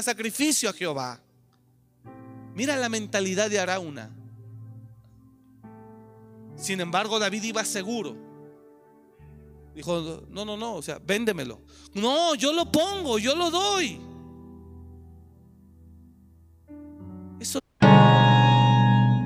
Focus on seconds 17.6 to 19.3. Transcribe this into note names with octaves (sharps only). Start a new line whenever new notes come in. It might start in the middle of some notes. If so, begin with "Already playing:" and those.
B1 D3 G3 G#3 C#4 G#5 A#5